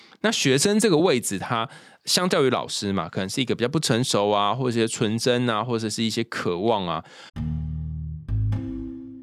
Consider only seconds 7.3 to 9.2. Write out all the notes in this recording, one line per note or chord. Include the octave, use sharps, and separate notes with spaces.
D#2 A#2
G#1
C4 E4